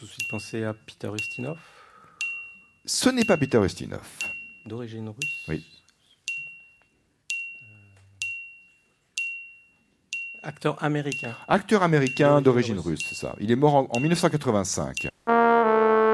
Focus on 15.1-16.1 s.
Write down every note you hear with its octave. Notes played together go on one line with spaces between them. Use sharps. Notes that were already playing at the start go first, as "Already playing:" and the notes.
A#3
A3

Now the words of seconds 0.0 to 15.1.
de suite penser à Peter Ustinov. Ce n'est pas Peter Ustinov. D'origine russe? Oui. Acteur américain. Acteur américain d'origine russe, c'est ça. Il est mort en, en 1985.